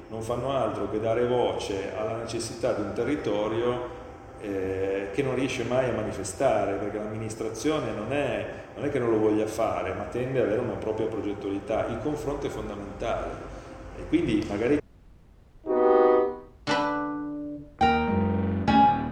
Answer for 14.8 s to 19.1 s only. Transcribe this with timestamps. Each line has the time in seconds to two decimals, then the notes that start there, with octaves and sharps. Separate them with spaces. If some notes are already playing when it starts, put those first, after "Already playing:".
15.66 B3 C4 D#4 F#4 G4
16.67 D3 D4 B4
17.81 D#2 A#4 G5
18.08 F#2 G#3
18.68 D#2 D3 G3 A3 C#4 G#5
18.84 D#1